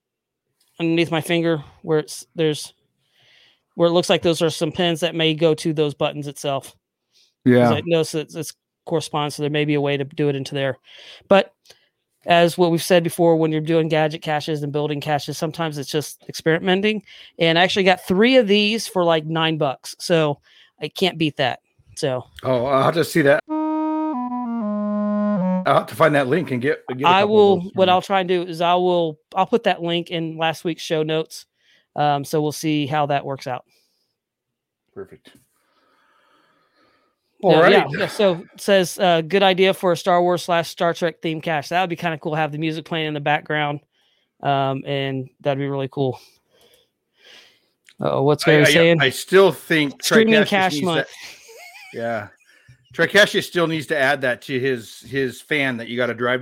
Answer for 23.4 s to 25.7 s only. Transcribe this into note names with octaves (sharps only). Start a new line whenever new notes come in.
D#4
B3
B3
A#3
G#3
F3
F#3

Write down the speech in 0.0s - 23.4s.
Underneath my finger, where it's there's where it looks like those are some pins that may go to those buttons itself. Yeah, I notice that it's corresponds, so there may be a way to do it into there. But as what we've said before, when you're doing gadget caches and building caches, sometimes it's just experimenting. And I actually got three of these for like nine bucks, so I can't beat that. So Oh, I'll have to see that.